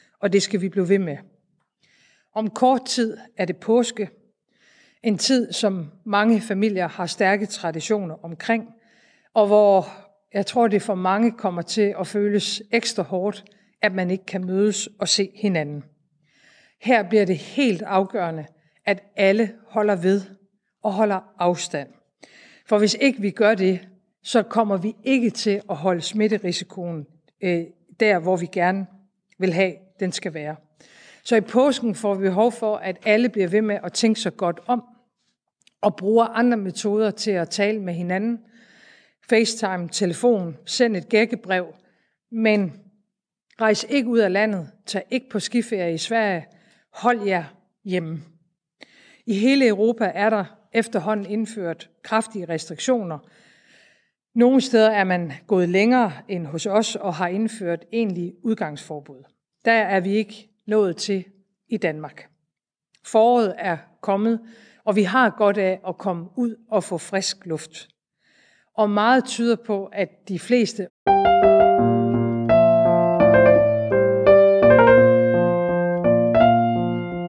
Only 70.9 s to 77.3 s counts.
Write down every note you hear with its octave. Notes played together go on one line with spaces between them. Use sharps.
G3 G5
F5
G3 E5
F5
A#2
A#2
F3 E5
F3
A2 D5
C5
D5
A2
G3 C5
G3 D5
A#2 D5
C5
A#4
C5
A#2
F3
F3
A#2 D5
E5
A#2 F5
F3
F3